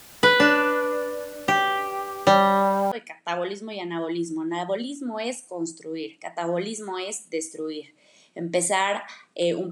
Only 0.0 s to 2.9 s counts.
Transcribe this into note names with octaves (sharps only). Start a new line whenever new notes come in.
B4
D4
G4
G3